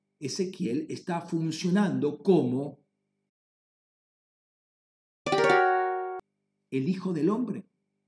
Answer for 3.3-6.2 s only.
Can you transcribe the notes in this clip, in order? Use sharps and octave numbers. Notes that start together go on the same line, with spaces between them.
D5
G4
A#4
C#5
F#4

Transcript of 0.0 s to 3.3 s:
Ezequiel está funcionando como